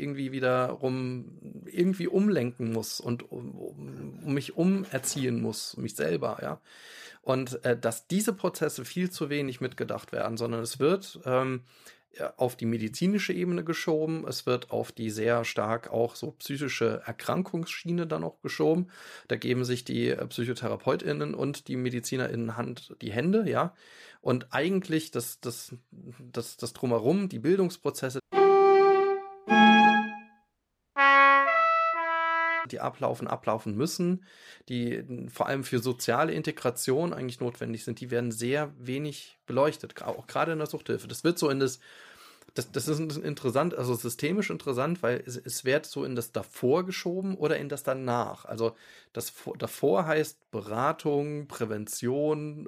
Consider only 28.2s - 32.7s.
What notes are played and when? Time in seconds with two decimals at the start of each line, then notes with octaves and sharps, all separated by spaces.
28.33 G4
29.49 A3 G#5
30.98 C#4
31.47 E5
31.95 E4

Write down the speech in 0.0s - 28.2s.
irgendwie wiederum irgendwie umlenken muss und um, um mich umerziehen muss, mich selber, ja. Und äh, dass diese Prozesse viel zu wenig mitgedacht werden, sondern es wird ähm, auf die medizinische Ebene geschoben. Es wird auf die sehr stark auch so psychische Erkrankungsschiene dann auch geschoben. Da geben sich die PsychotherapeutInnen und die MedizinerInnen Hand die Hände, ja. Und eigentlich das, das, das, das drumherum, die Bildungsprozesse,